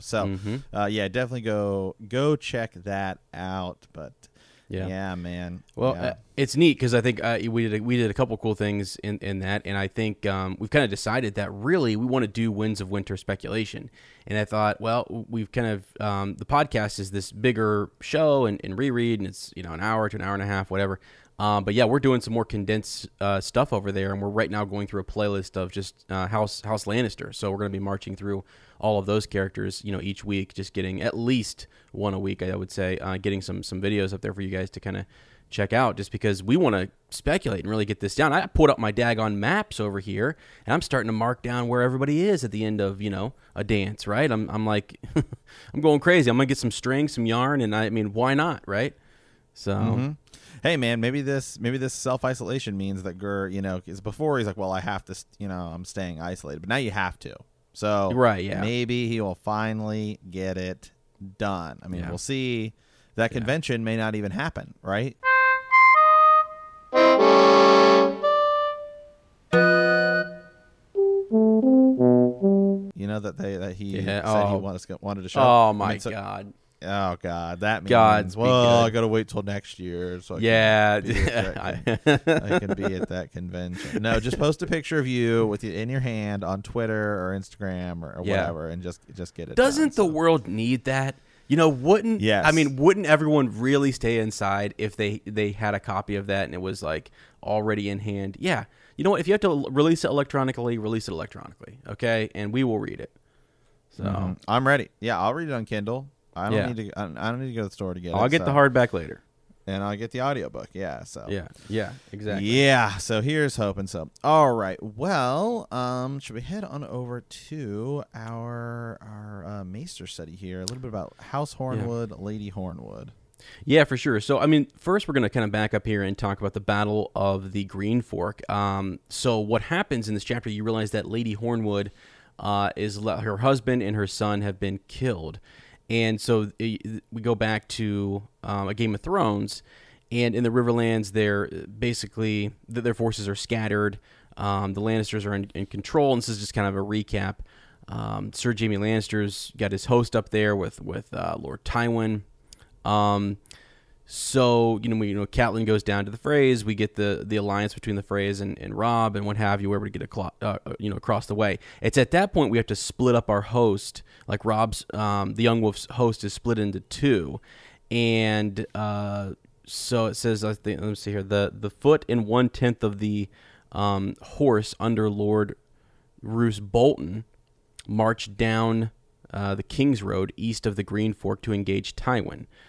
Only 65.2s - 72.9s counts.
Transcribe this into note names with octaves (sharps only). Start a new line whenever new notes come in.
C5
C6
D#5
C4 E4 D#5
G3 A3 C#4
D5
F3 B3 D#5 F#6
G4
A3
C4
B2
G3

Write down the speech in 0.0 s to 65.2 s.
So, Mhm. uh, yeah, definitely go go check that out. But Yeah. yeah, man. Well, yeah. uh, it's neat because I think uh, we did a, we did a couple cool things in, in that, and I think um, we've kind of decided that really we want to do Winds of Winter speculation. And I thought, well, we've kind of um, the podcast is this bigger show and, and reread, and it's you know an hour to an hour and a half, whatever. Um, but yeah, we're doing some more condensed uh, stuff over there, and we're right now going through a playlist of just uh, House House Lannister. So we're going to be marching through all of those characters, you know, each week, just getting at least one a week. I would say, uh, getting some some videos up there for you guys to kind of check out, just because we want to speculate and really get this down. I pulled up my daggone maps over here, and I'm starting to mark down where everybody is at the end of you know a dance. Right? I'm I'm like, I'm going crazy. I'm gonna get some string, some yarn, and I, I mean, why not? Right? So. Mhm. Hey man, maybe this maybe this self isolation means that Gur, you know, because before he's like, well, I have to, you know, I'm staying isolated, but now you have to. So Right, yeah. maybe he will finally get it done. I mean, Yeah. we'll see. That Yeah. convention may not even happen, right?